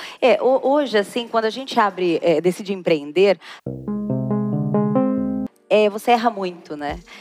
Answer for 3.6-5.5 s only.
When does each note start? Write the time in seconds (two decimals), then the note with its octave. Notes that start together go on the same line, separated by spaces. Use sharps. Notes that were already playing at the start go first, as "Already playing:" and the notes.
3.66 C2
3.88 G#3
4.10 C3
4.31 G#3
4.53 D3
4.74 G#3
4.95 C4
5.17 D2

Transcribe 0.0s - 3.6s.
é, hoje assim, quando a gente abre, é, decide empreender,